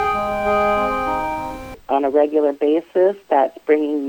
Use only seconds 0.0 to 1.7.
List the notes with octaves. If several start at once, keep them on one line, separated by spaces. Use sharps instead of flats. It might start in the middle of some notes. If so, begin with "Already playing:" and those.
Already playing: G#4 G5
G#3
G#4
C4
D#4
C4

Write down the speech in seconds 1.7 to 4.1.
on a regular basis that's bringing